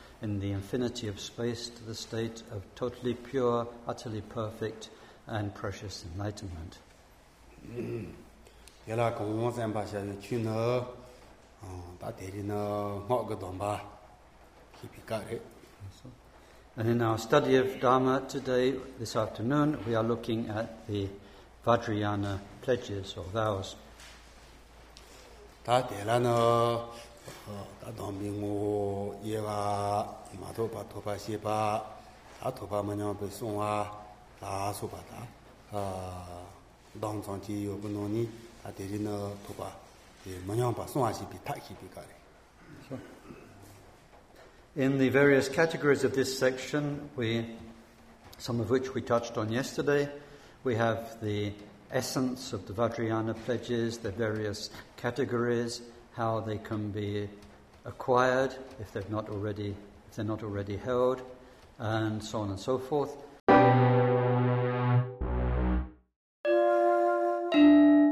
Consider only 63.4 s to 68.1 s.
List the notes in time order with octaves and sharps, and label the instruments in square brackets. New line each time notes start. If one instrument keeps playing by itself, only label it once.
[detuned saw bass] B2 [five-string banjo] B3 C4 D4 [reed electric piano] G4 B4
[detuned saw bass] B1
[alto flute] F4 [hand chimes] D5
[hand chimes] D4 E5